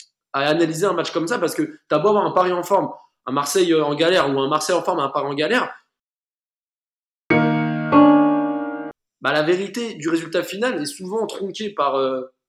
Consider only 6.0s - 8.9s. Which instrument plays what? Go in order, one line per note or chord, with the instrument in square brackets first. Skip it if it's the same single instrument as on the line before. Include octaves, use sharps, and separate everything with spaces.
[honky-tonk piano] D#3 A#3 C#7
[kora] C#4 D4